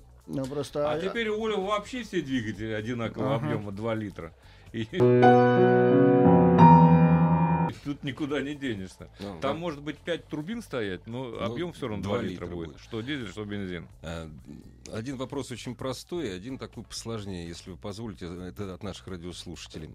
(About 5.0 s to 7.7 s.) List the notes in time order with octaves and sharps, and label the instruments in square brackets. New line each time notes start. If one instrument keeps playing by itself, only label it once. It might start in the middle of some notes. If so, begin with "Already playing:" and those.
Already playing: [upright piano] B2
B3 F#5
F#3
C#3
F2
E2 A#5